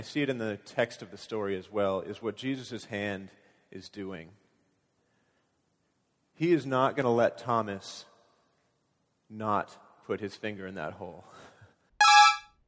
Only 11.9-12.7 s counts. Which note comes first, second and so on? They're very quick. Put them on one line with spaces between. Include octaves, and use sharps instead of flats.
G#5 E6 D6